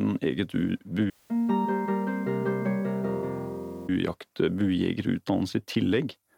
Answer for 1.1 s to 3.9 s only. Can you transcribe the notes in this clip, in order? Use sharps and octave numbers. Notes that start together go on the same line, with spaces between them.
A#3
G3 A#5
G3 C5
G3 A#4
C4 C5
C3 A#4
G3 C5
G3 C#5
C3 A#4
F2 A#4
C3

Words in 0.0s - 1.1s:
en eget